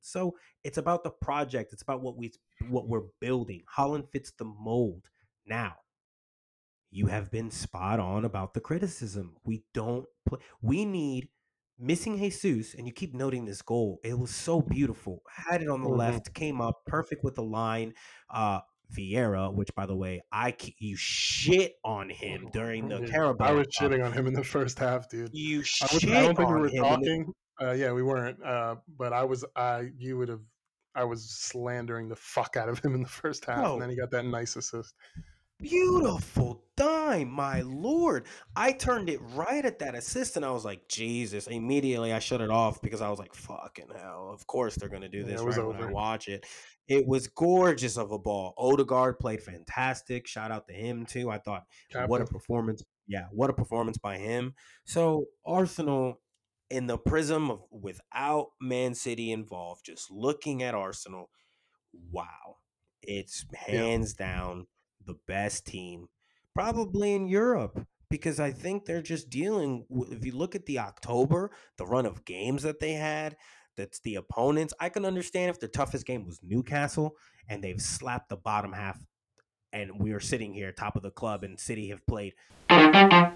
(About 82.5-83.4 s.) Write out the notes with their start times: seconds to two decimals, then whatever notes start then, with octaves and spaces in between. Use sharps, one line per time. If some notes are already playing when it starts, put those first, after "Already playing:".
82.72 F3
82.79 D#3
82.95 G3
83.12 F3